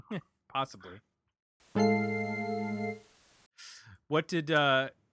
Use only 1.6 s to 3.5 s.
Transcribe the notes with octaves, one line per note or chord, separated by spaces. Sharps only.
A2 G#3 A4 F5 C7